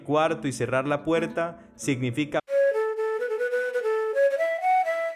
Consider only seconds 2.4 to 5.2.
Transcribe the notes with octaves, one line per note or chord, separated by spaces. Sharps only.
C#5
A4
A4
B4
A4
B4
B4
B4
A4
C#5
C#5
E5
F#5
E5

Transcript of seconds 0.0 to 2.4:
cuarto y cerrar la puerta significa